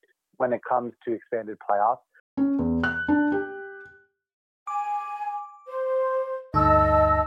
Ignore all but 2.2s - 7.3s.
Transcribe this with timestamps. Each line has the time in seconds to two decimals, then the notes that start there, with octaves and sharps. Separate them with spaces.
2.37 C#4
2.59 E2
2.84 F#6
3.08 D4
3.32 G4
4.67 G#5 D6
5.66 C5
6.54 D2 G2 D#4 D#5 A5 E6